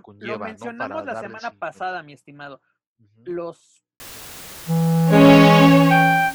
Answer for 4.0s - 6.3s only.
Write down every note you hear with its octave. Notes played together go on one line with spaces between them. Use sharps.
E3
G#3 C#4 C#5
G5